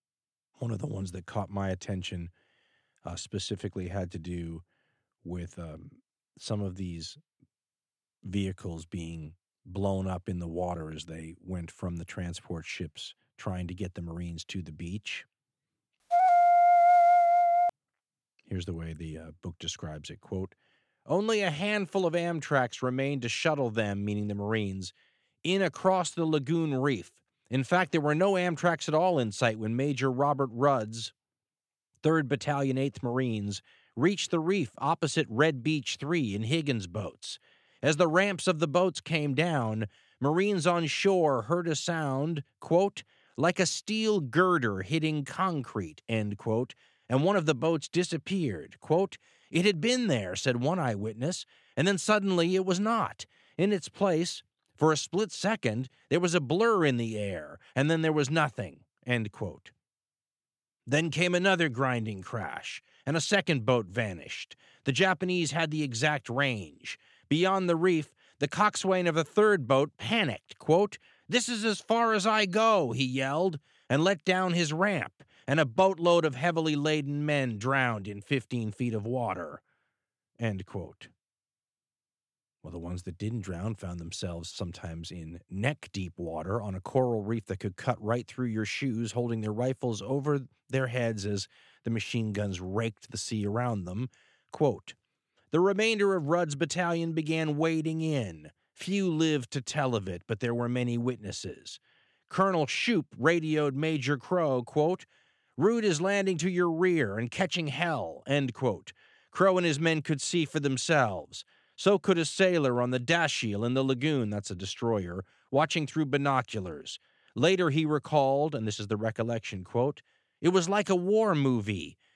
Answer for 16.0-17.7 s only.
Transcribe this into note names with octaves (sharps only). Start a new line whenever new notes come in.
F5
F#5
F5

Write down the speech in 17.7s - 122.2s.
Here's the way the uh, book describes it quote, only a handful of Amtraks remained to shuttle them, meaning the Marines, in across the lagoon reef. In fact, there were no Amtraks at all in sight when Major Robert Ruud's, 3rd Battalion, 8th Marines, reached the reef opposite Red Beach 3 in Higgins boats. As the ramps of the boats came down, Marines on shore heard a sound, quote, like a steel girder hitting concrete, end quote, and one of the boats disappeared. Quote, It had been there, said one eyewitness, and then suddenly it was not. In its place, for a split second, there was a blur in the air, and then there was nothing. Then came another grinding crash, and a second boat vanished. The Japanese had the exact range. Beyond the reef, the coxswain of a third boat panicked. Quote, This is as far as I go, he yelled, and let down his ramp, and a boatload of heavily laden men drowned in 15 feet of water. End quote. The ones that didn't drown found themselves sometimes in neck deep water on a coral reef that could cut right through your shoes, holding their rifles over their heads as the machine guns raked the sea around them. Quote, the remainder of Ruud's battalion began wading in. Few lived to tell of it, but there were many witnesses. Colonel Shoup radioed Major Crowe, quote, is landing to your rear and catching hell, end quote. Crowe and his men could see for themselves. So could a sailor on the Dashiell in the lagoon, that's a destroyer, watching through binoculars. Later he recalled, and this is the recollection quote, it was like a war movie.